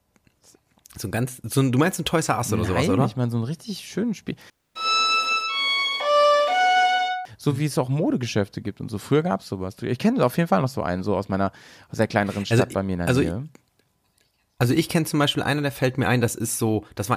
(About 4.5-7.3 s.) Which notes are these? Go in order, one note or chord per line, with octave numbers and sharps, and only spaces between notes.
E6
C#6
D5
F#5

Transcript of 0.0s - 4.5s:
So ganz, so, ein- du meinst ein Toys R Us oder Nein, sowas, oder? ich meine so ein richtig schönes Spiel.